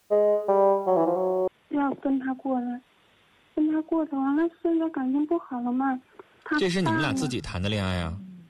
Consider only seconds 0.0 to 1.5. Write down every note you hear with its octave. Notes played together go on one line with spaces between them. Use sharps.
G#3
G3
F#3
E3
F3
F#3